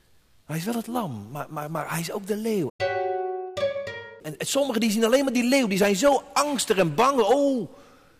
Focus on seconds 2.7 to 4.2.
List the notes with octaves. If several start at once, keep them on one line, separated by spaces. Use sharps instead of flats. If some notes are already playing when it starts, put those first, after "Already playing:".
F#4 G4 C#5
C#5 D5
A#4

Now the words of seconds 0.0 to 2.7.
Hij is wel het lam, maar, maar, maar hij is ook de leeuw.